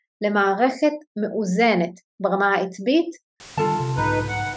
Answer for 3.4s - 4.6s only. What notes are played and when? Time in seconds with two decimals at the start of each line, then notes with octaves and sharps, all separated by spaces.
3.57 D3 D#3 G3 F4 A4 A5
3.80 C3
3.97 B1 G#2 C#3 D#4 B4
4.28 F#5